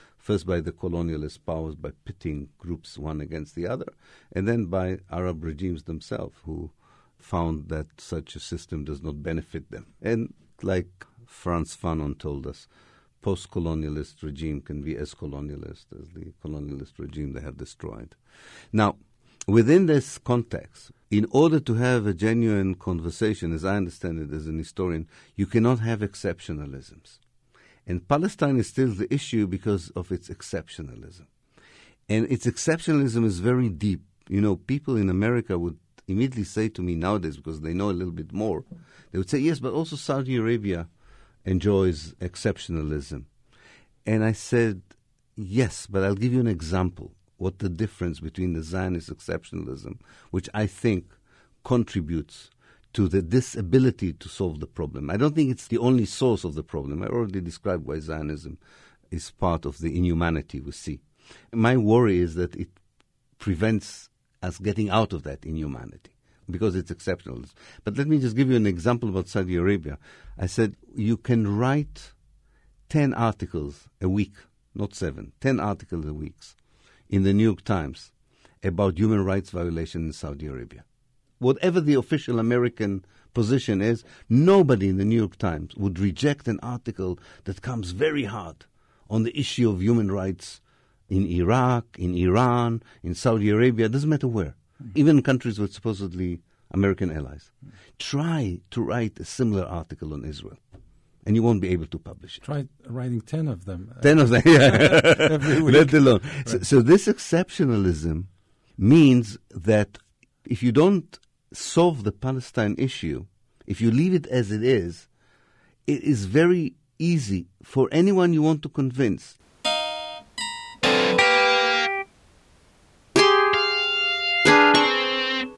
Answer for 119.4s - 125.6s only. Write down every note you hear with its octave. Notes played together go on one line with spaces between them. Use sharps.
D#4 F5
A#5 B5
D3 F#3 C4 F4 G#4 B4
G4 A#4 C#5 F5
G4 G#4 C6
F5
D4 G#4 B4
C4 C#6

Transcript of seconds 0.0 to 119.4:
first by the colonialist powers by pitting groups one against the other, and then by Arab regimes themselves who found that such a system does not benefit them. And like Frantz Fanon told us, post-colonialist regime can be as colonialist as the colonialist regime they have destroyed. Now, within this context, in order to have a genuine conversation, as I understand it as an historian, you cannot have exceptionalisms. And Palestine is still the issue because of its exceptionalism. And its exceptionalism is very deep. You know, people in America would immediately say to me nowadays, because they know a little bit more, they would say, yes, but also Saudi Arabia enjoys exceptionalism. And I said, yes, but I'll give you an example what the difference between the Zionist exceptionalism, which I think contributes to the disability to solve the problem. I don't think it's the only source of the problem. I already described why Zionism is part of the inhumanity we see. My worry is that it prevents us getting out of that inhumanity because it's exceptional. But let me just give you an example about Saudi Arabia. I said you can write 10 articles a week, not seven, 10 articles a week in the New York Times about human rights violations in Saudi Arabia. Whatever the official American position is, nobody in the New York Times would reject an article that comes very hard on the issue of human rights in Iraq, in Iran, in Saudi Arabia, doesn't matter where mm-hmm. even countries with supposedly American allies. Try to write a similar article on Israel, and you won't be able to publish it. Try writing 10 of them. Uh, ten of them, yeah. Let alone. Right. So, so this exceptionalism means that if you don't solve the Palestine issue, if you leave it as it is, it is very easy for anyone you want to convince.